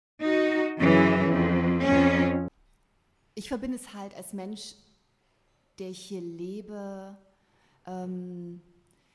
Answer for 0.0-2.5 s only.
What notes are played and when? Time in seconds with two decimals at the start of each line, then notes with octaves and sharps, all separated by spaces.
0.21 D#4 F#4
0.79 F#2 C#3 E3
1.28 F2
1.82 F2 C#4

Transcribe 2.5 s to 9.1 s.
Ich verbinde es halt als Mensch, der ich hier lebe, ähm,